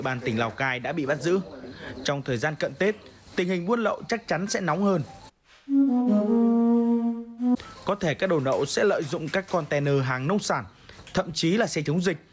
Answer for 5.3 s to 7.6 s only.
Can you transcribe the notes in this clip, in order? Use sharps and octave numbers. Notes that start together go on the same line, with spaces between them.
C#4
B3
G#3
A#3
B3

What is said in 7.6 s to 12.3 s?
Có thể các đầu nậu sẽ lợi dụng các container hàng nông sản, thậm chí là xe chống dịch,